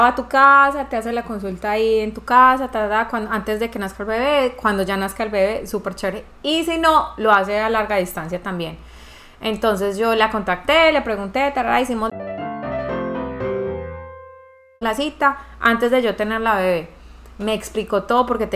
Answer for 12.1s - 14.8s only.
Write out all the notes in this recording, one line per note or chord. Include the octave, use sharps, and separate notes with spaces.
G2 E5
D5
E5
D3 A3 F5
C2 D5
E5
D5
C3 F3 A3 C5
C2 B4
B2 G3 C5
E2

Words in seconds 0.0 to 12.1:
va a tu casa, te hace la consulta ahí en tu casa, cuando, antes de que nazca el bebé, cuando ya nazca el bebé, súper chévere. Y si no, lo hace a larga distancia también. Entonces yo la contacté, le pregunté, hicimos